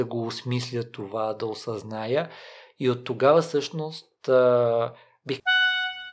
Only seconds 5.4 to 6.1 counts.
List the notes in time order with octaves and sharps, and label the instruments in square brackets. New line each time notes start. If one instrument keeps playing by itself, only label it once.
[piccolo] F#5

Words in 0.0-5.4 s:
го осмисля това, да осъзная и от тогава всъщност бих